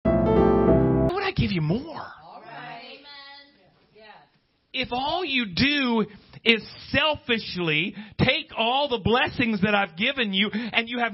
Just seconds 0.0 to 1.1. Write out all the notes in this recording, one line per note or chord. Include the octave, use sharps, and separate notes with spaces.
B1 A2 F3 E5
A4
B1 A2 F3 G4
C2 C3 E3